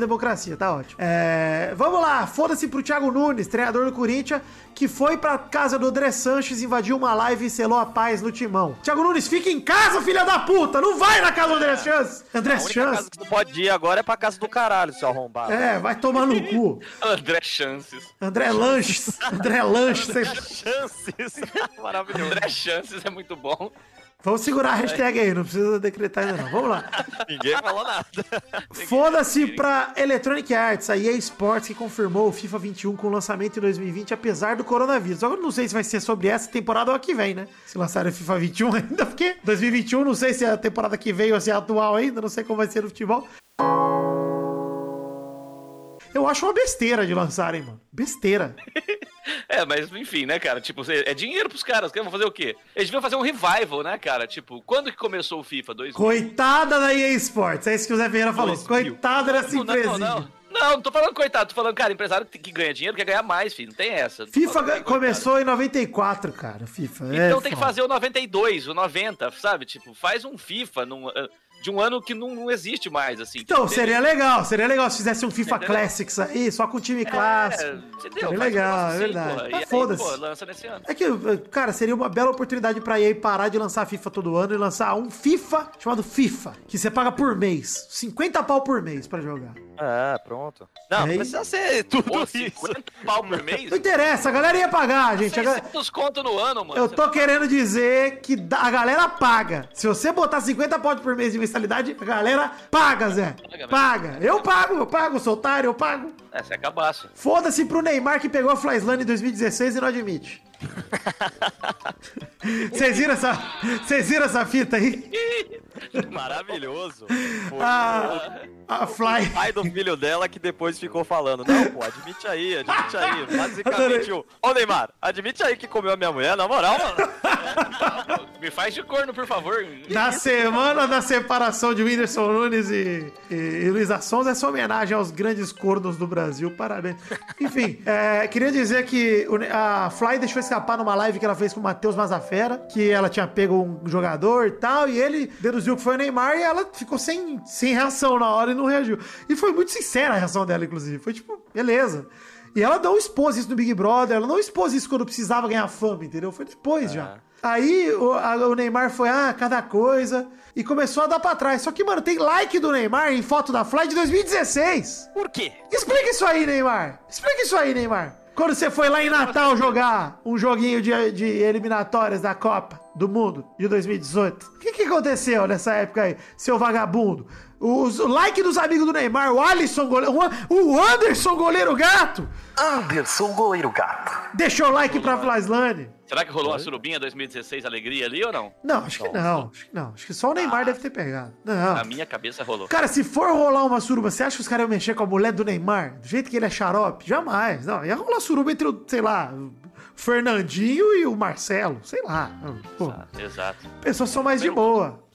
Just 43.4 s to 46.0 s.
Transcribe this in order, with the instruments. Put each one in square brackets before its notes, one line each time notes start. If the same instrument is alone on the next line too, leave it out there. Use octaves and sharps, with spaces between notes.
[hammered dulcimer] C#3 E3 C6